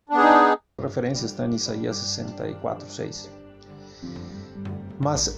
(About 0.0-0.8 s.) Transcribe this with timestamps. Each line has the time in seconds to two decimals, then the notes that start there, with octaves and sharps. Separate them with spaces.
0.09 D4
0.14 B3
0.18 G#4
0.22 D#4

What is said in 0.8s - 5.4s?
referência está em Isaías 64, 6. Mas